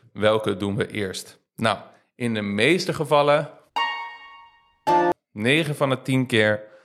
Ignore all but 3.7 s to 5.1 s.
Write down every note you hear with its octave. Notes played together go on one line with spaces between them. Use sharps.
A#5 C#6
F3 D4 D#4 A5